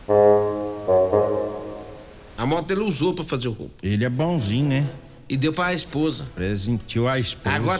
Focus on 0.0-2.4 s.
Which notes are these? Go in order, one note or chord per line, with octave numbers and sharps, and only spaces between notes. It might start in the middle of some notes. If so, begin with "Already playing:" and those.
G#2
F#2
G#2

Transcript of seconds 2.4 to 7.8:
A moto ele usou pra fazer o roubo. Ele é bonzinho, né? E deu pra esposa. Presenteou a esposa. Agora